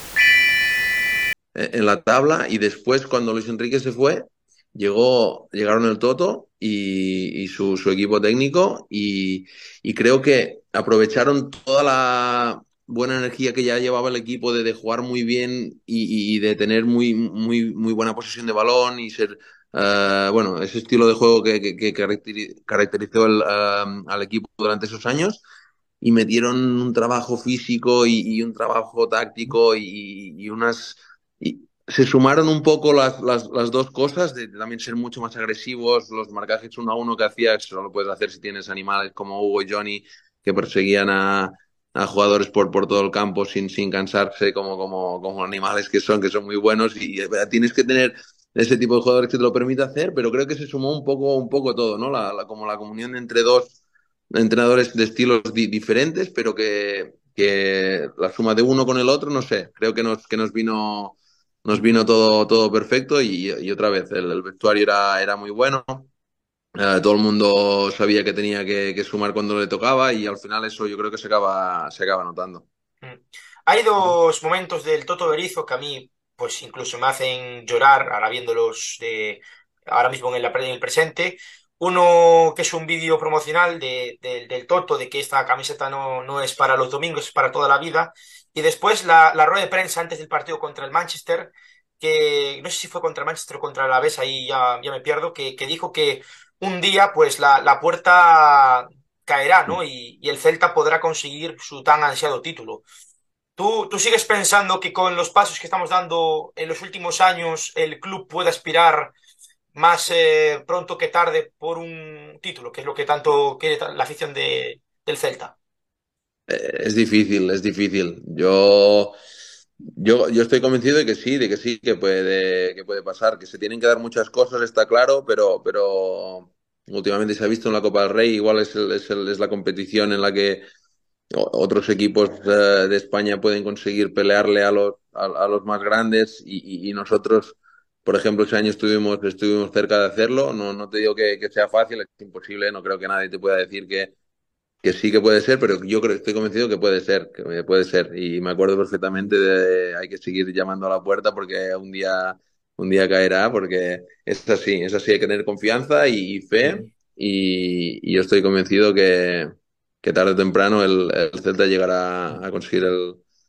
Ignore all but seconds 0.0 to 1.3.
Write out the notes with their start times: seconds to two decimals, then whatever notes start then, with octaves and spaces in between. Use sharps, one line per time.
0.16 A6 B6 D7 D#7 F#7